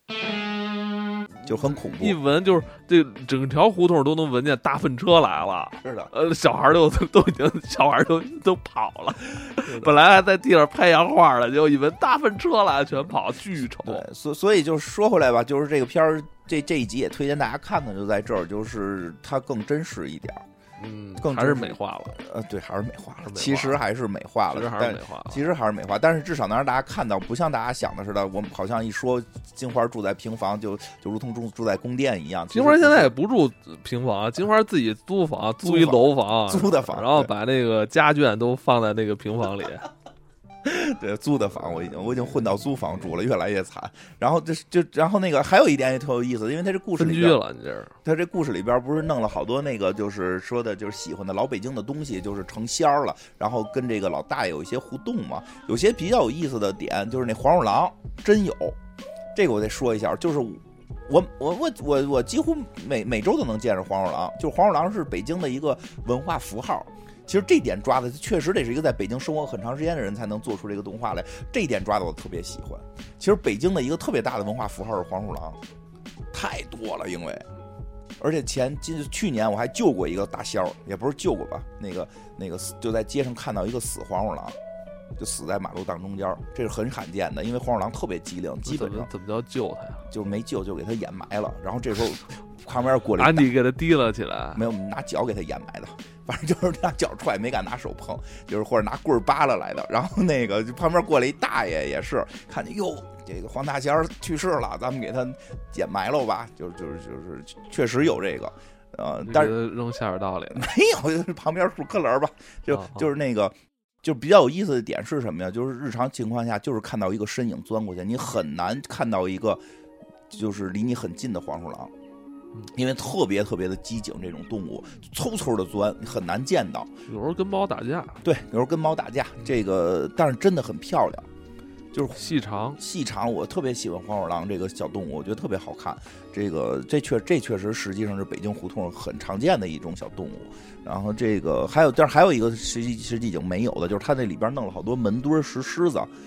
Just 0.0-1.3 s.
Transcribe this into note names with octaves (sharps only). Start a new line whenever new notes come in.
A3
F#3
G#3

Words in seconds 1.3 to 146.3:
就很恐怖，一闻就是这整条胡同都能闻见大粪车来了。是的，呃，小孩都都已经，小孩都都跑了。本来还在地上拍洋画了，结果一闻大粪车来，全跑，巨丑。对，所所以就说回来吧，就是这个片儿，这这一集也推荐大家看看，就在这儿，就是它更真实一点。嗯，更还是美化了，呃，对，还是美化了。其实还是美化了，其实还是美化。其实还是美化，但是至少能让大家看到，不像大家想的似的，我们好像一说金花住在平房，就就如同住住在宫殿一样。金花现在也不住平房，金花自己租房，租一楼房，租的房，然后把那个家眷都放在那个平房里。对，租的房我已经我已经混到租房住了，越来越惨。然后这就然后那个还有一点也特有意思，因为他这故事里边了，你这他这故事里边不是弄了好多那个就是说的就是喜欢的老北京的东西，就是成仙儿了，然后跟这个老大爷有一些互动嘛。有些比较有意思的点就是那黄鼠狼真有，这个我得说一下，就是我我我我我几乎每每周都能见着黄鼠狼，就是黄鼠狼是北京的一个文化符号。其实这点抓的确实得是一个在北京生活很长时间的人才能做出这个动画来。这一点抓的我特别喜欢。其实北京的一个特别大的文化符号是黄鼠狼，太多了，因为而且前今去年我还救过一个大仙儿，也不是救过吧， 那个那个就在街上看到一个死黄鼠狼，就死在马路当中间，这是很罕见的，因为黄鼠狼特别机灵，基本上怎么叫救它呀？就没救，就给它掩埋了。然后这时候旁边过来，安迪给他提了起来，没有拿脚给他掩埋的。反正就是拿脚踹，没敢拿手碰，就是或者拿棍儿扒拉来的。然后那个旁边过来一大爷，也是看见哟，这个黄大仙去世了，咱们给他掩埋了吧。就就是就是确实有这个，呃，但是扔下水道里没有， 就是旁边数克轮吧。就就是那个，就比较有意思的点是什么呀？就是日常情况下，就是看到一个身影钻过去，你很难看到一个就是离你很近的黄鼠狼。因为特别特别的机警，这种动物嗖嗖的钻，你很难见到。有时候跟猫打架，对，有时候跟猫打架，这个但是真的很漂亮，就是细长细长。我特别喜欢黄鼠狼这个小动物，我觉得特别好看。这个这确这确实实际上是北京胡同很常见的一种小动物。然后这个还有，但是还有一个实际实际已经没有的，就是它那里边弄了好多门墩石狮子。